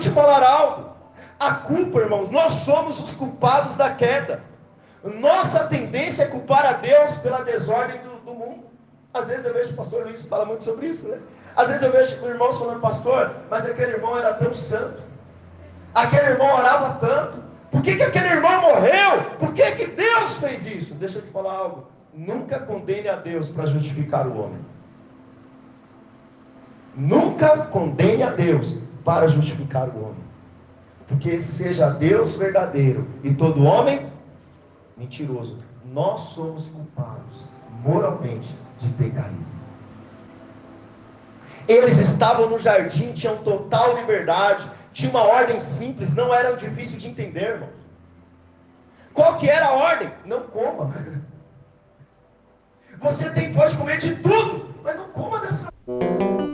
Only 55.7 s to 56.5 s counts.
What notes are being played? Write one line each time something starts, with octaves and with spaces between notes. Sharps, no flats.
B2
B1 F3
G3
D4